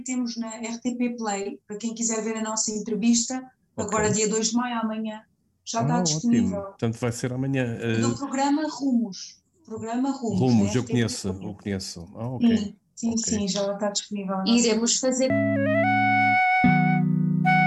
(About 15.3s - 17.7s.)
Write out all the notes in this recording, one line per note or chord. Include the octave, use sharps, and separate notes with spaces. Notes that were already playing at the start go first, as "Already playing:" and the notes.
Already playing: A2 G#3 C#4 E5
C#5
D#5
E5
F#5
D#3 F#3 B3
F#5